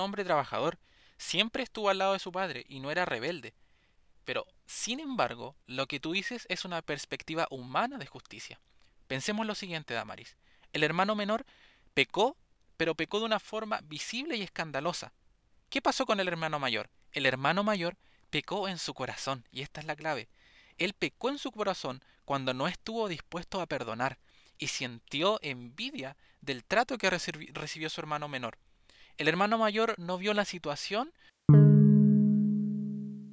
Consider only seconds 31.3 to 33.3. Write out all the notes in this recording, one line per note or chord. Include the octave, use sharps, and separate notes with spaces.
D3 G#3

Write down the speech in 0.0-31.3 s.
hombre trabajador, siempre estuvo al lado de su padre y no era rebelde. Pero, sin embargo, lo que tú dices es una perspectiva humana de justicia. Pensemos lo siguiente, Damaris. El hermano menor pecó, pero pecó de una forma visible y escandalosa. ¿Qué pasó con el hermano mayor? El hermano mayor pecó en su corazón, y esta es la clave. Él pecó en su corazón cuando no estuvo dispuesto a perdonar y sintió envidia del trato que recibió su hermano menor. El hermano mayor no vio la situación